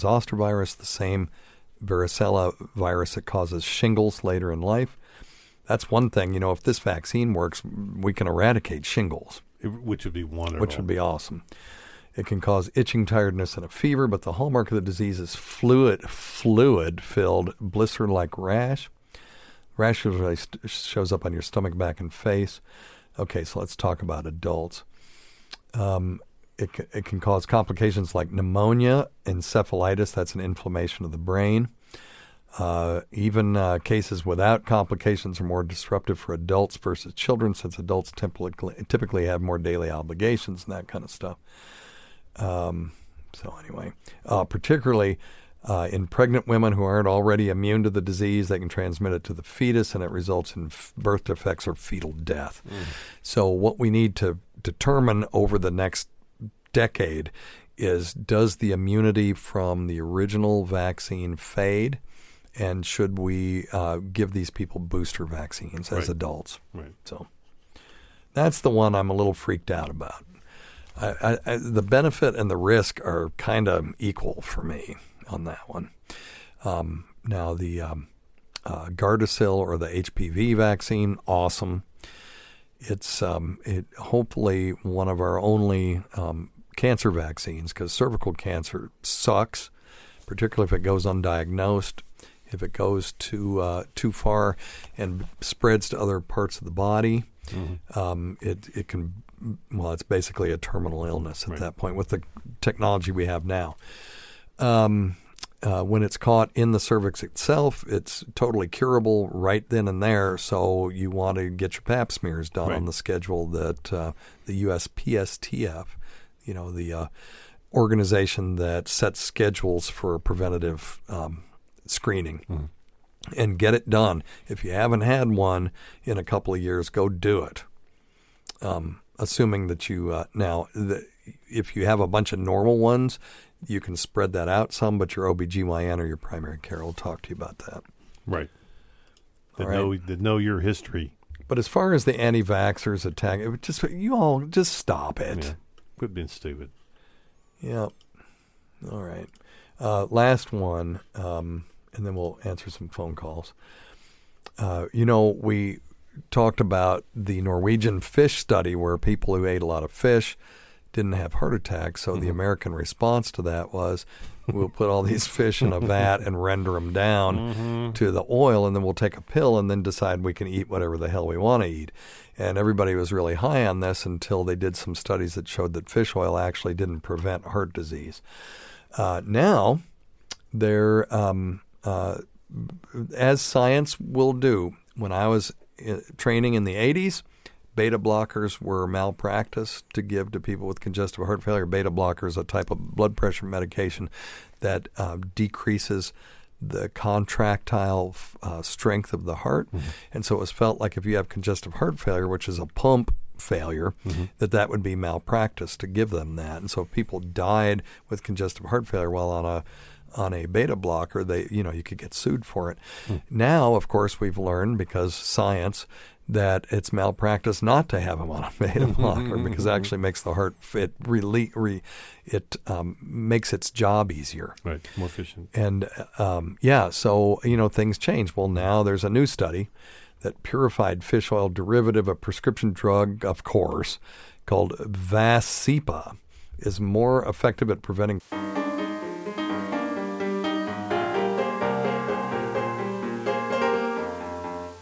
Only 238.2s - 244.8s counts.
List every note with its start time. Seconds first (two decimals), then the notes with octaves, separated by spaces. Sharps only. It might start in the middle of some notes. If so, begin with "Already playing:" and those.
238.32 G2 D#4
238.55 G#3 D4
238.78 G#3 D#4
239.02 F3
239.26 G#3
239.38 D#4
239.50 G2
239.72 A#3 D4
239.96 G3
240.20 G3
240.44 G3 D#4
240.67 G#2
240.90 A#1 F4 G#4
241.14 G3 G4 A#4
241.38 A#3 G#4 C5
241.61 C2 A#4 D5
241.84 A#3 G#4 C5
242.08 C2 G#4 C5
242.31 A#2 G4 A#4
242.55 A#2 G#4 C5
242.78 G3
243.02 A#2
243.26 A#3 G#4 C5
243.50 A#3 C5
243.61 G4 A#4
243.74 A#3
243.96 F2
244.21 F2
244.44 F2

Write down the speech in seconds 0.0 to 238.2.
zoster virus, the same varicella virus that causes shingles later in life. That's one thing. You know, if this vaccine works, we can eradicate shingles, It- which would be wonderful. which would be awesome. It can cause itching, tiredness, and a fever, but the hallmark of the disease is fluid, fluid-filled blister-like rash. Rash usually st- shows up on your stomach, back, and face. Okay, so let's talk about adults. Um, it, ca- it can cause complications like pneumonia, encephalitis, that's an inflammation of the brain. Uh, even uh, cases without complications are more disruptive for adults versus children, since adults typically, typically have more daily obligations and that kind of stuff. Um, so anyway, uh, particularly uh, in pregnant women who aren't already immune to the disease, they can transmit it to the fetus, and it results in f- birth defects or fetal death. So what we need to determine over the next decade is does the immunity from the original vaccine fade? And should we uh, give these people booster vaccines as Right. adults? Right. So that's the one I'm a little freaked out about. I, I, I, the benefit and the risk are kind of equal for me on that one. Um, now the um, uh, Gardasil or the HPV vaccine, awesome. It's um, it hopefully one of our only um, cancer vaccines because cervical cancer sucks, particularly if it goes undiagnosed. If it goes too uh, too far and spreads to other parts of the body, um, it it can well, it's basically a terminal illness at Right. that point with the technology we have now. Um, uh, when it's caught in the cervix itself, it's totally curable right then and there. So you want to get your pap smears done Right. on the schedule that uh, the USPSTF, you know, the uh, organization that sets schedules for preventative um, screening, and get it done. If you haven't had one in a couple of years, go do it. Um, assuming that you uh, now, the, if you have a bunch of normal ones, you can spread that out some, but your OBGYN or your primary care will talk to you about that. Right. All right. know that know your history. But as far as the anti-vaxxers attack, it just you all just stop it. Yeah. Quit being stupid. Yep. All right. Uh, last one, um, and then we'll answer some phone calls. Uh, you know, we talked about the Norwegian fish study where people who ate a lot of fish didn't have heart attacks. So the American response to that was we'll put all these fish in a vat and render them down to the oil, and then we'll take a pill and then decide we can eat whatever the hell we want to eat. And everybody was really high on this until they did some studies that showed that fish oil actually didn't prevent heart disease. Uh, now, they're um, uh, as science will do. When I was uh, training in the 80s, beta blockers were malpractice to give to people with congestive heart failure. Beta blockers, a type of blood pressure medication that uh, decreases the contractile uh, strength of the heart, and so it was felt like if you have congestive heart failure, which is a pump failure, that that would be malpractice to give them that. And so if people died with congestive heart failure while on a on a beta blocker, they you know you could get sued for it. Now, of course, we've learned because science that it's malpractice not to have them on a beta blocker because it actually makes the heart fit really re, it um, makes its job easier. Right. More efficient. And um, yeah, so you know things change. Well, now there's a new study that purified fish oil derivative, a prescription drug, of course, called Vascepa, is more effective at preventing